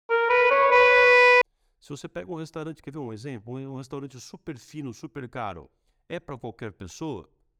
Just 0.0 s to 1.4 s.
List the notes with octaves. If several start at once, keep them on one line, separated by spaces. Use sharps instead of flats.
A#4
B4
C#5
B4